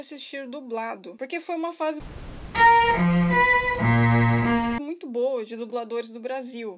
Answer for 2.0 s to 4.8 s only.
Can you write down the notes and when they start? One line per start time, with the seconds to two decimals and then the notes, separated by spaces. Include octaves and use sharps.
2.55 A#4
2.94 F3
3.32 B4
3.78 A#2
4.45 A#3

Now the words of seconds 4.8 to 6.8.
muito boa de dubladores do Brasil.